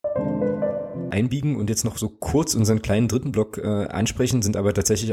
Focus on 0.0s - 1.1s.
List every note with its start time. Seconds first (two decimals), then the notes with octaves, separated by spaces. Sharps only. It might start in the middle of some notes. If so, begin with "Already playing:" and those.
0.04 D5
0.16 F2 C3 D#3 G#3 D4 C5
0.41 B4
0.62 D5
0.66 C5
0.94 C3 F3